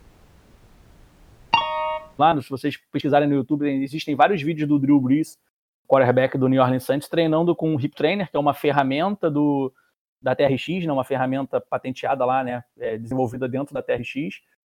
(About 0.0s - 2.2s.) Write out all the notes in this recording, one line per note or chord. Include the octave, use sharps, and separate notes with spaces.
D#5 A#5 C#6